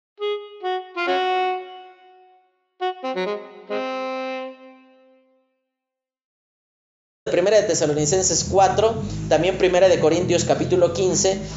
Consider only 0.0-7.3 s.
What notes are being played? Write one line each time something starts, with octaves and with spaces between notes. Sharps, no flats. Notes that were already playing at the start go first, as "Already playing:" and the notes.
G#4
F#4
F4
C#4 F#4
F#4
C4
F#3
G#3
G#3 C4